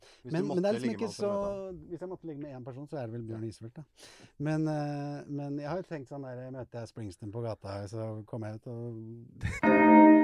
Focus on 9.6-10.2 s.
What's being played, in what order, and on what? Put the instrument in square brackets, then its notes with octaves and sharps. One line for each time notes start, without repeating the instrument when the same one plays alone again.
[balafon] A3 D4 G4 C5 [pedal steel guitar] D#4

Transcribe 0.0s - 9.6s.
Men, men det er liksom ikke så. Hvis jeg måtte ligge med én person, så er det vel Bjørn Isfeldt, da. Men, uh, men jeg har jo tenkt sånn der Møter jeg Springsteen på gata, så kommer jeg ut og